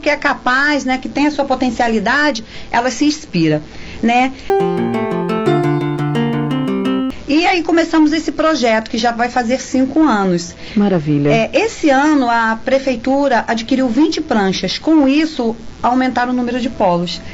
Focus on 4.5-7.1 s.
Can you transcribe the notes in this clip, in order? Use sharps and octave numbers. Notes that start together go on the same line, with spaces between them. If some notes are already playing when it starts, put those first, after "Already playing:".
Already playing: G4
F3
A#2
A3
F3
A3
D3 F4
D3
D3
D3
A#3
D3
C4
G3
C4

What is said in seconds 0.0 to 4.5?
que é capaz, né, que tem a sua potencialidade, ela se inspira. Né?